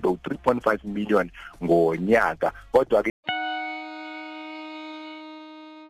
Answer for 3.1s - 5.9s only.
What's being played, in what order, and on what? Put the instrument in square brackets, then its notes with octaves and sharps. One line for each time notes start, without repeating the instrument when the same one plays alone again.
[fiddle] D#4 [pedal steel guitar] F#5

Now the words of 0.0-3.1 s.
be u3.5 million ngonyaka. Kodwa ke